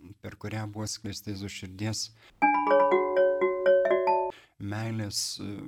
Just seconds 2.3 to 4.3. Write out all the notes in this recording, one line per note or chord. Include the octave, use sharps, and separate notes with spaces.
D4 G#5
B5
G#4 C#5 B5
B5
F#4 F#5
C#5
F#4
C#5
E5
F#4 D5
A5